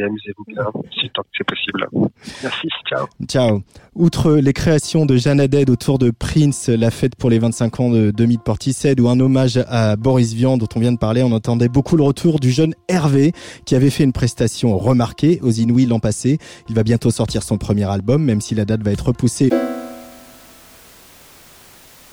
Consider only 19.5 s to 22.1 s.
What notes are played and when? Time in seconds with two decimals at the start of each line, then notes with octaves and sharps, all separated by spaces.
19.51 B3 C4 E4 C#5